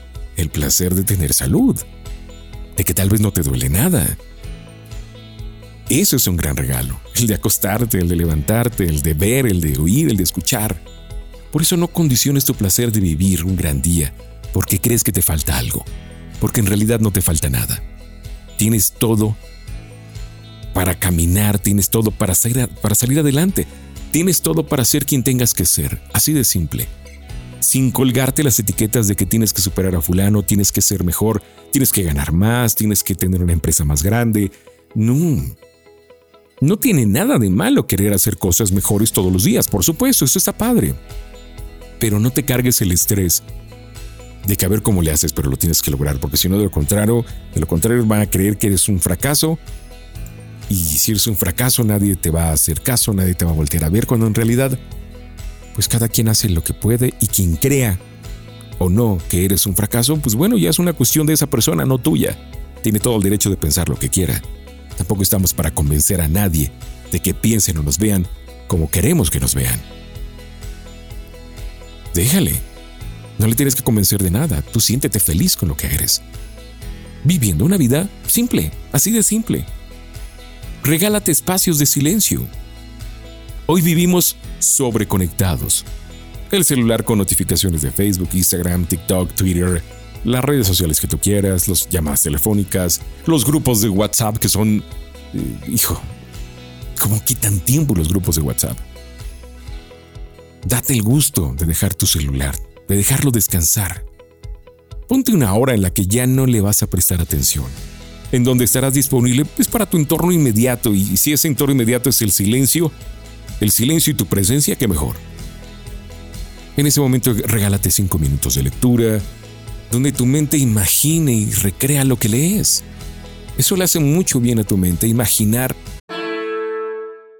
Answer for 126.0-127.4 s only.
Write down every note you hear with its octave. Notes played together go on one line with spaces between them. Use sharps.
A3 E4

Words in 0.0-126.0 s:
El placer de tener salud. De que tal vez no te duele nada. Eso es un gran regalo. El de acostarte, el de levantarte, el de ver, el de oír, el de escuchar. Por eso no condiciones tu placer de vivir un gran día porque crees que te falta algo, porque en realidad no te falta nada. Tienes todo para caminar, tienes todo para salir, para salir adelante, tienes todo para ser quien tengas que ser, así de simple. Sin colgarte las etiquetas de que tienes que superar a fulano, tienes que ser mejor, tienes que ganar más, tienes que tener una empresa más grande. No. No tiene nada de malo querer hacer cosas mejores todos los días, por supuesto, eso está padre pero no te cargues el estrés de que a ver cómo le haces, pero lo tienes que lograr, porque si no, de lo contrario, de lo contrario van a creer que eres un fracaso. Y si eres un fracaso, nadie te va a hacer caso, nadie te va a voltear a ver, cuando en realidad, pues cada quien hace lo que puede y quien crea o no que eres un fracaso, pues bueno, ya es una cuestión de esa persona, no tuya. Tiene todo el derecho de pensar lo que quiera. Tampoco estamos para convencer a nadie de que piensen o nos vean como queremos que nos vean. Déjale. No le tienes que convencer de nada. Tú siéntete feliz con lo que eres. Viviendo una vida simple, así de simple. Regálate espacios de silencio. Hoy vivimos sobreconectados. El celular con notificaciones de Facebook, Instagram, TikTok, Twitter, las redes sociales que tú quieras, las llamadas telefónicas, los grupos de WhatsApp que son... Eh, hijo, ¿cómo quitan tiempo los grupos de WhatsApp? Date el gusto de dejar tu celular, de dejarlo descansar. Ponte una hora en la que ya no le vas a prestar atención, en donde estarás disponible pues, para tu entorno inmediato y si ese entorno inmediato es el silencio, el silencio y tu presencia, qué mejor. En ese momento regálate cinco minutos de lectura, donde tu mente imagine y recrea lo que lees. Eso le hace mucho bien a tu mente, imaginar